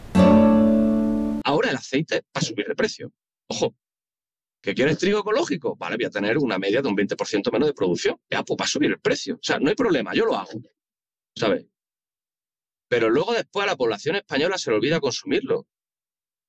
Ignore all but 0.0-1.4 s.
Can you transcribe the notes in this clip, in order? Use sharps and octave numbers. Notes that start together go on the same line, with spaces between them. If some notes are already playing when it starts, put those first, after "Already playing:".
A3 D4 E4 C#5 D5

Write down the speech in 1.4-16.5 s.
Ahora el aceite va a subir de precio. Ojo, ¿Que quieres trigo ecológico? Vale, voy a tener una media de un 20% menos de producción. Ya, pues va a subir el precio. O sea, no hay problema, yo lo hago. ¿Sabes? pero luego después a la población española se le olvida consumirlo.